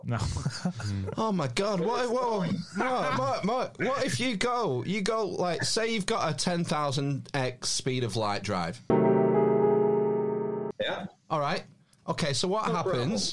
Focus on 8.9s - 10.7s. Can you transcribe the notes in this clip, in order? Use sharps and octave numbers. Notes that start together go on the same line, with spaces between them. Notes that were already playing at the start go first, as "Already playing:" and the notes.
Already playing: C3 D#3 F#3 A3
G4
G#4
G#4